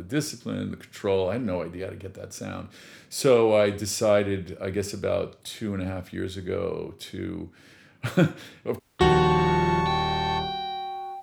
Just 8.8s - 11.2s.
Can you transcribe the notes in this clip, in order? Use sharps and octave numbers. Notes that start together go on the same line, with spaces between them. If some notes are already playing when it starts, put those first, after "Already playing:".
D#1 D#3 F3 F#4 A5 C#6
G5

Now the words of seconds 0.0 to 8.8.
the discipline, the control. I had no idea how to get that sound. So I decided, I guess, about two and a half years ago to. of